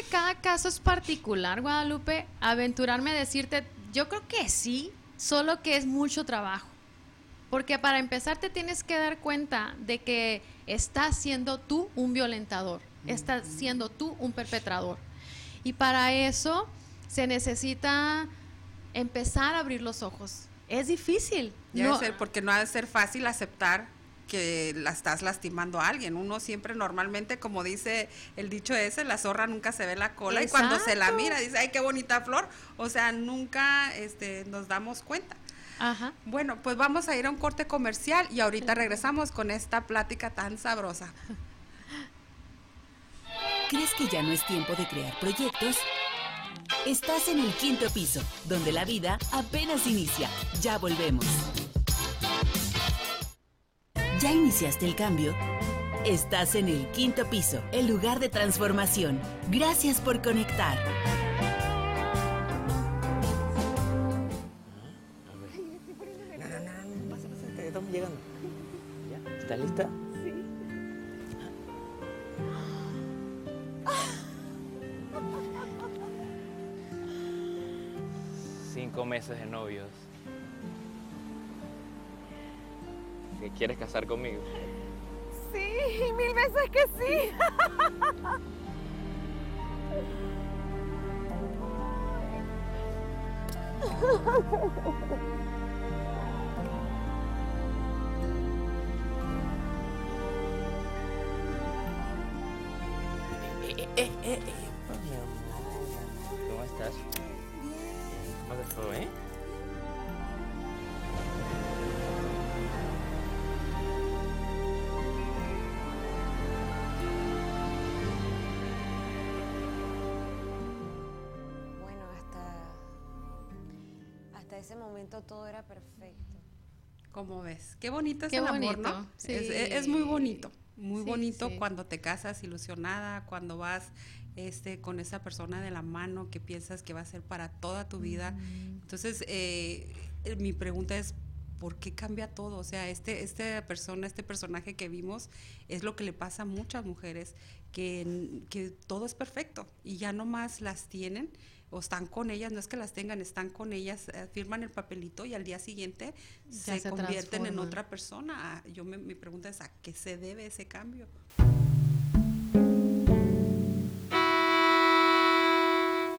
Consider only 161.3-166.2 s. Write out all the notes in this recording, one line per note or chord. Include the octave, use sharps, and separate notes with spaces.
B2 D3
A3
G#3 C4 C#4
G2 C3 F#3 A3
E4 F#4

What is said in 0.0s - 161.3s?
cada caso es particular, Guadalupe. Aventurarme a decirte, yo creo que sí, solo que es mucho trabajo. Porque para empezar te tienes que dar cuenta de que estás siendo tú un violentador, estás siendo tú un perpetrador. Y para eso se necesita empezar a abrir los ojos. Es difícil. No- ser, porque no ha de ser fácil aceptar que la estás lastimando a alguien. Uno siempre normalmente, como dice el dicho ese, la zorra nunca se ve la cola y cuando se la mira dice, ay, qué bonita flor. O sea, nunca este, nos damos cuenta. Ajá. Bueno, pues vamos a ir a un corte comercial y ahorita regresamos con esta plática tan sabrosa. ¿Crees que ya no es tiempo de crear proyectos? Estás en el quinto piso, donde la vida apenas inicia. Ya volvemos. ¿Ya iniciaste el cambio? Estás en el quinto piso, el lugar de transformación. Gracias por conectar. No, no, no, no, pasa, pasa, te- estamos llegando. ¿Ya? ¿Estás lista? Cinco meses de novios. ¿Te quieres casar conmigo? Sí, mil veces que sí. Eh, eh, eh, eh, eh. ¿Cómo estás? Bien. ¿Cómo te fue, eh? Hasta ese momento todo era perfecto. ¿Cómo ves? Qué bonito es Qué el amor, ¿no? sí. Es, es- es muy bonito, muy Sí, bonito sí. cuando te casas ilusionada, cuando vas este con esa persona de la mano que piensas que va a ser para toda tu vida. Entonces, eh, eh, mi pregunta es, ¿por qué cambia todo? O sea, este, esta persona, este personaje que vimos, es lo que le pasa a muchas mujeres, que, que todo es perfecto y ya nomás las tienen o están con ellas, no es que las tengan, están con ellas, eh, firman el papelito y al día siguiente se, se convierten en otra persona. Ah, Yo me, mi pregunta es, ¿a qué se debe ese cambio?